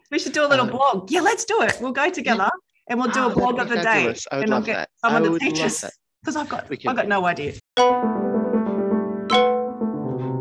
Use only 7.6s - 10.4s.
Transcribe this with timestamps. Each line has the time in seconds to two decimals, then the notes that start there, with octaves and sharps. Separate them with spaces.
7.77 B3 B4 F#5 B5
7.89 B3
8.03 A3
8.15 G3
8.24 B3
8.34 A3
8.44 B3
8.53 A3
8.66 G3
8.78 G3
8.91 A3
9.30 A3 B4 F#5 C6 E6
9.68 B3
9.81 A3
9.93 D3
10.04 C3
10.12 B2
10.22 C3